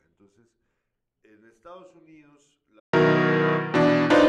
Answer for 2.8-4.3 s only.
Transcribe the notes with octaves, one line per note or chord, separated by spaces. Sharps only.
B2 D#3 F#3 E4 A#4
B2 E3 D4
D4 D#4 F4 B4 C5